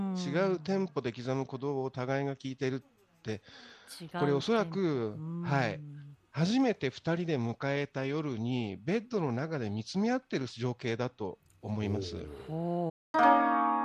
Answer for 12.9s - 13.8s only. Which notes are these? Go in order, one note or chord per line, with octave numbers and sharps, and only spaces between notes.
A#3 C#4 D#4